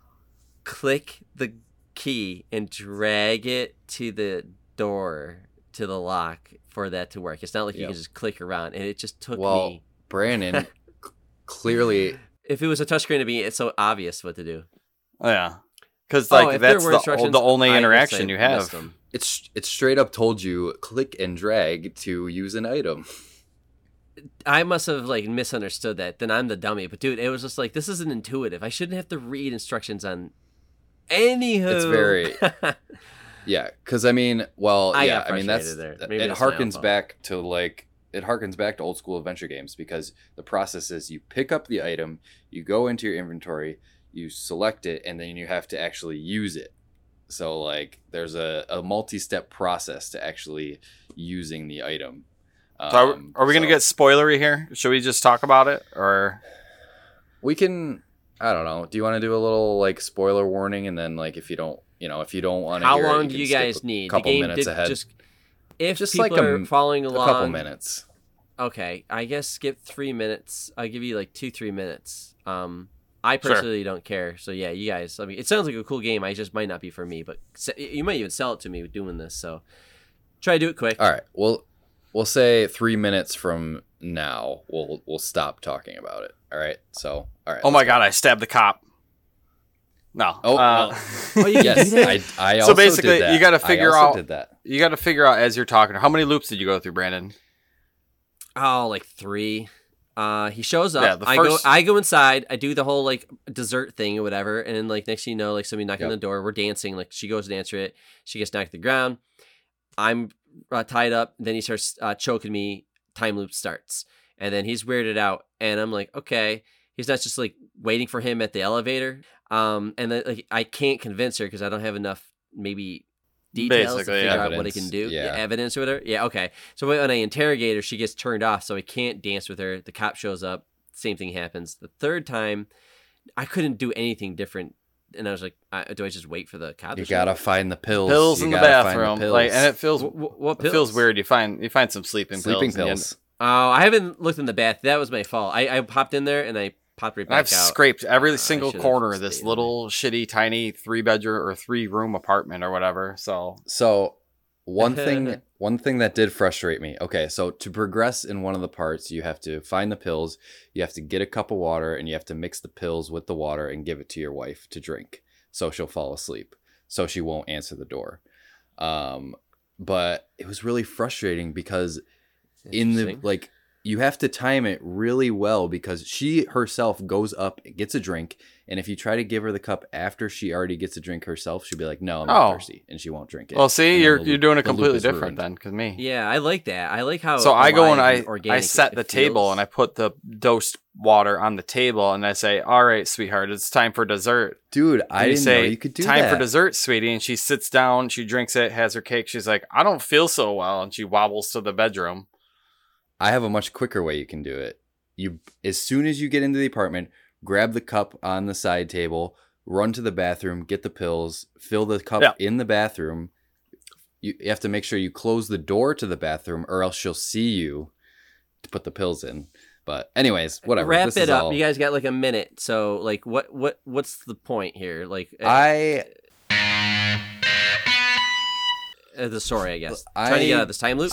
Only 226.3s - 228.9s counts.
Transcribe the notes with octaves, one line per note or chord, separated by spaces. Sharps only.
G#2
C5 D#5
B3
B5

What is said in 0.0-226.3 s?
click the key and drag it to the door to the lock for that to work. It's not like you can just click around. And it just took Well, me. Brandon c- clearly If it was a touchscreen to me, it's so obvious what to do. Oh, yeah. Because Oh, like there that's the, the only interaction you have. them. it's straight up told you click and drag to use an item. I must have like misunderstood that. Then I'm the dummy. But dude, it was just like this isn't intuitive. I shouldn't have to read instructions on. Anywho, It's very- Yeah, because I mean, well, I yeah, I mean that's there. It that's my own harkens back to like it harkens back to old school adventure games because the process is you pick up the item, you go into your inventory, you select it, and then you have to actually use it. So like there's a, a multi-step process to actually using the item. So are, Um, are we going to get spoilery here? Should we just talk about it, or we can I don't know. Do you want to do a little like spoiler warning and then like if you don't you know if you don't want to How hear it, long you do you skip guys a need? couple the game minutes did ahead. just if Just people like a are m- following a couple minutes. Okay, I guess skip three minutes. I'll give you like two, three minutes. Um, I Sure. personally don't care. So yeah, you guys. I mean, it sounds like a cool game. I just might not be for me, but se- you might even sell it to me doing this. So try to do it quick. All right. Well, we'll say three minutes from now. We'll we'll stop talking about it. All right. So all right. oh my god, I stabbed the cop. No. Oh, Uh, Oh, you can Yes, do? I, I So basically, did that. you gotta I figure also out- Did that? you got to figure out as you're talking. How many loops did you go through, Brandon? Oh, like three. Uh, he shows up. Yeah, the I go. I go inside. I do the whole like dessert thing or whatever, and then like next thing you know, like somebody knocking on the door. We're dancing. Like she goes to answer it. She gets knocked to the ground. I'm uh, tied up. Then he starts uh, choking me. Time loop starts, and then he's weirded out, and I'm like, okay. He's not just like waiting for him at the elevator. Um, and then like I can't convince her because I don't have enough maybe details Basically, to figure out what I evidence, can do. yeah. evidence with her Yeah, okay. So when I interrogate her, she gets turned off, so I can't dance with her. The cop shows up. Same thing happens. The third time, I couldn't do anything different, and I was like, I, "Do I just wait for the cop?" You gotta up? find the pills. Pills You in the bathroom, pills. like, and it feels Wh- wh- what it feels weird. You find you find some sleeping, sleeping pills. pills. Oh, I haven't looked in the bath. That was my fault. I, I popped in there and I popped right And back I've out. scraped every Uh, single corner of this in little shitty tiny three bedroom or three room apartment or whatever. So So one thing one thing that did frustrate me. Okay, so to progress in one of the parts, you have to find the pills, you have to get a cup of water, and you have to mix the pills with the water and give it to your wife to drink. So she'll fall asleep. So she won't answer the door. Um but it was really frustrating because in the like you have to time it really well because she herself goes up gets a drink and if you try to give her the cup after she already gets a drink herself she'll be like no i'm not Oh. thirsty and she won't drink it well, see, And you're the you're doing it completely different ruined. then, because me. yeah, I like that. I like how. So I go and I organic I set it the table and I put the dosed water on the table and I say, "All right, sweetheart, it's time for dessert." dude i didn't say, know you could do "Time that for dessert, sweetie," and she sits down, she drinks it, has her cake. She's like, "I don't feel so well," and she wobbles to the bedroom. I have a much quicker way you can do it you as soon as you get into the apartment grab the cup on the side table run to the bathroom get the pills fill the cup Yeah. in the bathroom you, you have to make sure you close the door to the bathroom or else she'll see you to put the pills in but anyways whatever Wrap This it up. all- You guys got like a minute. So like, what what what's the point here? Like, uh, i